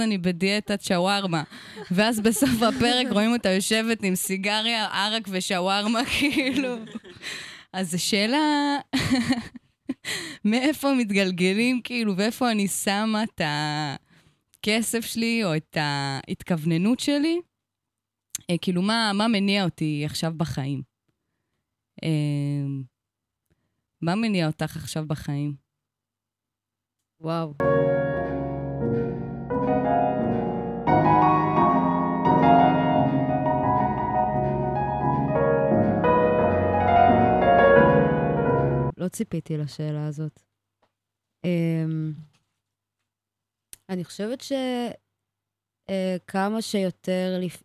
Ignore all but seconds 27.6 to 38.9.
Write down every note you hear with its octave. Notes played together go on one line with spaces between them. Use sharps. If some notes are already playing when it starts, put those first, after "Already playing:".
Already playing: D#2 C#3 F#3 A#4 C#5
C#2 C#3 F#3
A#1 A#2 F#3 A#4
F2 C#3 G#3 B4
D#5 F#5
F5 G#5
A#1 A#2 F#3
G#1 G#2 F3 F#5 A#5
G#5 B5
A#5 C#6
F2 F3 G#3 A#5 C#6
F1 F2 D#3 F#3 F#5 A#5
F5 G#5
D#5 F#5
F1 F2 C#3
D#5 F#5
F#5 A#5
A#5
B1 B2 G#3 G#5 B5
F#5 A#5
F#5 A#5
D#5 F#5
C#2 B2 F#3
F#5
G#5
A#5
D#2 C#3 F3 G#3 G#5 B5
D#5
A#4 C#5
A#1 G#2 F3 G#3
B4 D#5
F#1 F#2 C#3
G#5
F#5
F5
D#5 F#5
B1 A#2 F#3
C#5 F5
A#4 C#5
D#2 C#3 F3 G#3 B4
A#4
C#2 B2 G#3 B4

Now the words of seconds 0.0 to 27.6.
אני בדיאטת שווארמה. ואז בסוף הפרק רואים אותה יושבת עם סיגריה, ערק ושווארמה, כאילו. אז זו שאלה, מאיפה מתגלגלים, כאילו, ואיפה אני שמה את הכסף שלי, או את ההתכווננות שלי. אה, כאילו, מה, מה מניע אותי עכשיו בחיים? אה, מה מניע אותך עכשיו בחיים? וואו,